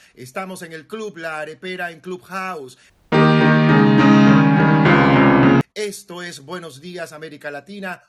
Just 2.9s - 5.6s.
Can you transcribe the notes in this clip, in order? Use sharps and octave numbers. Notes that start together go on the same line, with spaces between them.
D#3 A#3 D#4 G4
D#3 A#3 D#4 G4
C#3 G#3 D#4
C#3 G#3 D#4
D#3 G3 C#4
D#3 G3 C#4
C#2 C3 G3 C#4 F4
C#2 C3 G3 C#4 F4
C#3 F3 A#3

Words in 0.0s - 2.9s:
Estamos en el club La Arepera en Clubhouse.